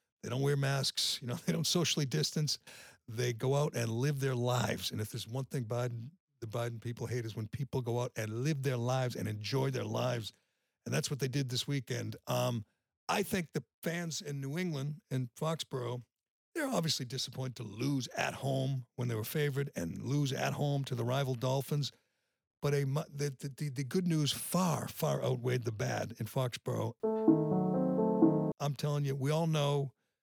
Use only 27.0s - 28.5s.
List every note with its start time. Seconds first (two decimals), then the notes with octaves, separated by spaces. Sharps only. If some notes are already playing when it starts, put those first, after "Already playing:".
27.03 A3
27.28 D#3
27.51 F#3
27.74 C4
27.98 A3
28.22 D#3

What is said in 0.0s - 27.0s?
They don't wear masks, you know, they don't socially distance. They go out and live their lives. And if there's one thing Biden, the Biden people hate is when people go out and live their lives and enjoy their lives. And that's what they did this weekend. Um, I think the fans in New England and Foxborough, they're obviously disappointed to lose at home when they were favored and lose at home to the rival Dolphins. But a the, the, the, good news far, far outweighed the bad in Foxborough.